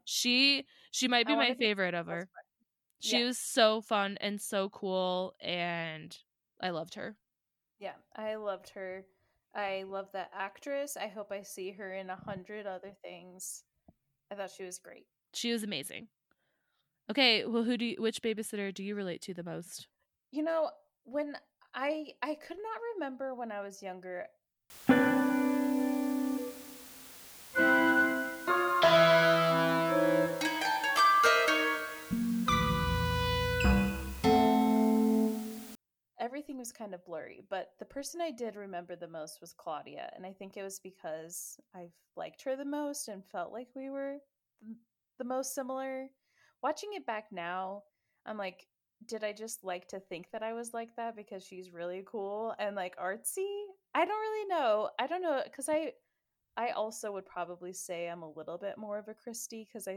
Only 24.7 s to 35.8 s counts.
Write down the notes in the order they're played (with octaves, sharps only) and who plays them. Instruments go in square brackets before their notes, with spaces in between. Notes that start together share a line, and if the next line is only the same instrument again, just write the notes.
[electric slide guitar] C4 D4 B4 C#5 D5
[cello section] C4 E4 C5 [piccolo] F#6
[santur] F4 C#5 [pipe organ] D#6 F6
[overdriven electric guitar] E3 [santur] E4 B5 [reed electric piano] E5
[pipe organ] C4
D#4 C5 C#5
[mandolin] D#4 E4
G5 A5
C#5
E4 D6 G6
A#4 C5 D#5 E5
D#4 C#5
[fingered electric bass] F#3 A#3
[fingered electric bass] A1 D2 F3 [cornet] B4 [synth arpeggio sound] D6 B6
[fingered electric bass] A#1 E2
[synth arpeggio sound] C2 D#7
[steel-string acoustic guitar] A3 C4 E5 F#5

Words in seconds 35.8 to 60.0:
Everything was kind of blurry, but the person I did remember the most was Claudia, and I think it was because I've liked her the most and felt like we were the most similar. Watching it back now, I'm like, did I just like to think that I was like that because she's really cool and like artsy? I don't really know. I don't know because I I also would probably say I'm a little bit more of a Kristy because I